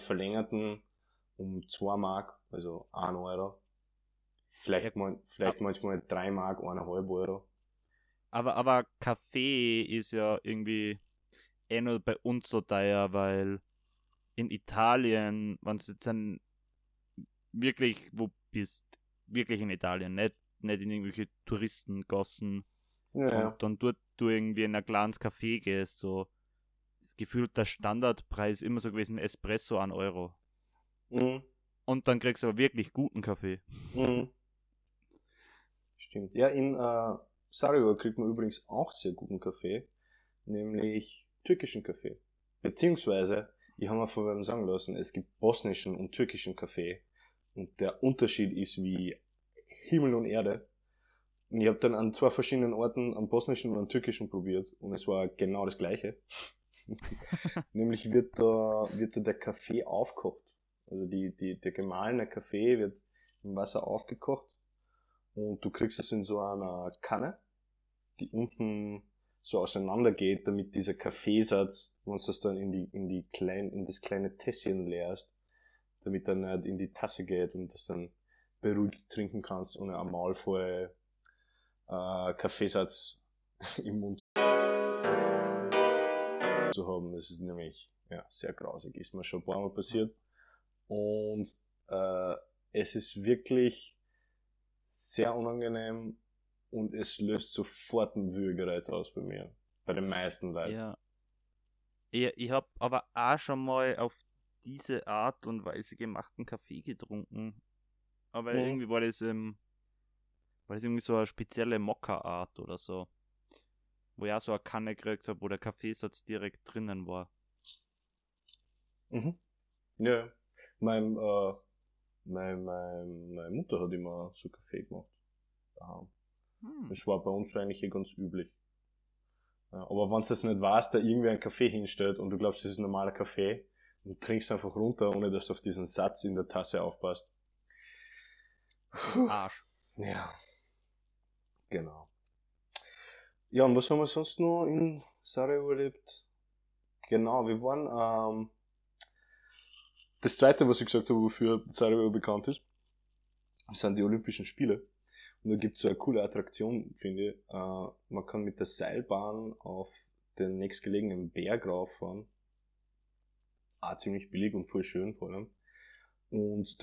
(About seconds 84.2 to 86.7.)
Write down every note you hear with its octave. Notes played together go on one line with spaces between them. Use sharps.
G#3 C#4 F#4 B4 D#5
A2 E3 G3 A#3
A#3 D#4 G4 B4
D#3 F#3 B3 D4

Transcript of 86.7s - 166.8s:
zu haben. Das ist nämlich ja, sehr grausig, ist mir schon ein paar Mal passiert. Und äh, es ist wirklich sehr unangenehm und es löst sofort einen Würgereiz aus bei mir. Bei den meisten Leuten. Ja. Ich, ich habe aber auch schon mal auf diese Art und Weise gemachten Kaffee getrunken. Aber mhm. irgendwie war das, ähm, war das irgendwie so eine spezielle Mokka-Art oder so. Wo ich auch so eine Kanne gekriegt habe, wo der Kaffeesatz direkt drinnen war. Mhm. Ja. Mein, äh, mein, mein, meine Mutter hat immer so Kaffee gemacht. Daheim. Hm. Das war bei uns eigentlich eh ganz üblich. Ja, aber wenn du es nicht weißt, da irgendwie ein Kaffee hinstellt und du glaubst, das ist ein normaler Kaffee und trinkst einfach runter, ohne dass du auf diesen Satz in der Tasse aufpasst. Das ist Arsch. Ja. Genau. Ja, und was haben wir sonst noch in Sarajevo erlebt? Genau, wir waren, ähm, das zweite, was ich gesagt habe, wofür Sarajevo bekannt ist, sind die Olympischen Spiele. Und da gibt es so eine coole Attraktion, finde ich. Äh, man kann mit der Seilbahn auf den nächstgelegenen Berg rauffahren. Auch ziemlich billig und voll schön vor allem. Und